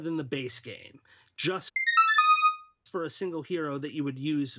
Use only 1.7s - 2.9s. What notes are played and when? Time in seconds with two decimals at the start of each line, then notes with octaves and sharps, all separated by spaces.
1.76 C7
1.87 A#6
1.97 E6
2.08 A6
2.18 D#6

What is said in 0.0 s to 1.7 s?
than the base game just